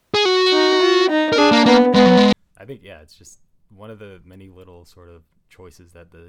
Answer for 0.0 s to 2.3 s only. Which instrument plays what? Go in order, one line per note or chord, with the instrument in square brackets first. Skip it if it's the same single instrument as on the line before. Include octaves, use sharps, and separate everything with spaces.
[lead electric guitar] G#4
F#4
[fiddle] D#4
F4
D#4
[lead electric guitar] A#4
[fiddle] D4 [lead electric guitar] G#4
[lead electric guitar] A#3
[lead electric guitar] A#3 [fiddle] B3
[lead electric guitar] G#3 [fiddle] B3
[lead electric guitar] F#3
G#3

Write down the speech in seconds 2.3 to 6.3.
I think, yeah, it's just one of the many little sort of choices that the